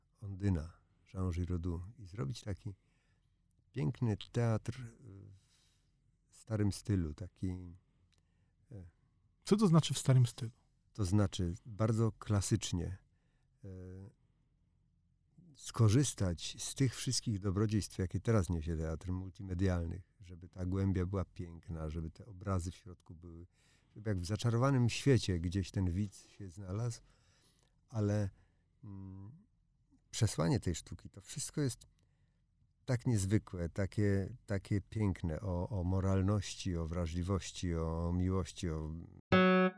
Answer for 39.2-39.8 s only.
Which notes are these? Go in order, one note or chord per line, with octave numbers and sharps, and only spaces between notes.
F#3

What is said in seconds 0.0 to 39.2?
Ondyna Jean Giraudoux i zrobić taki piękny teatr y, w starym stylu, taki Co to znaczy w starym stylu? to znaczy bardzo klasycznie e, skorzystać z tych wszystkich dobrodziejstw, jakie teraz niesie teatr multimedialnych, żeby ta głębia była piękna, żeby te obrazy w środku były, jak w zaczarowanym świecie gdzieś ten widz się znalazł, ale mm, przesłanie tej sztuki, to wszystko jest tak niezwykłe, takie, takie piękne o, o moralności, o wrażliwości, o miłości, o